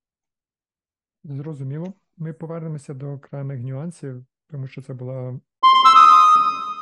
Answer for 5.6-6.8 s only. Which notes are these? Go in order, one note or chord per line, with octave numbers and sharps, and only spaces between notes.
C6
C6
E6
D#6